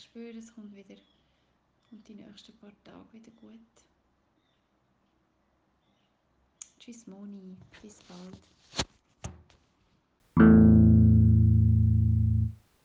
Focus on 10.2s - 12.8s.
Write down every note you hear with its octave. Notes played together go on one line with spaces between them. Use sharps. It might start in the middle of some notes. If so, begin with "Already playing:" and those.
E2 A2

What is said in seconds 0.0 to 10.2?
spüre, es kommt wieder kommt die nächsten paar Tage wieder gut. Tschüss Moni, bis bald.